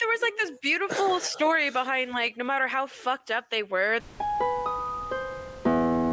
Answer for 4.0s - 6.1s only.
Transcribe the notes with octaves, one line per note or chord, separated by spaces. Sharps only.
G#5
B4
D#6
C5
E2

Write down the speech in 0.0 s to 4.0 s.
There was like this beautiful story behind like no matter how fucked up they were,